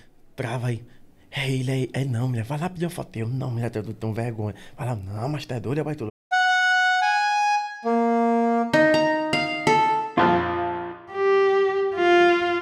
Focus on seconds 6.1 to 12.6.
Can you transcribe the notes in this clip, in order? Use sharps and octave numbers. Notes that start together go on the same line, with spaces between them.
F#5
G#5
A#3
D#4
A#5
F5
A4
A#1 F2 F3 F4
G4
F4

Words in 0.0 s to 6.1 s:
brava aí. É ele, é, é não, mulher. Vai lá pedir uma foto. Eu, não, mulher, eu tenho vergonha. Vai lá, não, mas tá doido, vai tudo.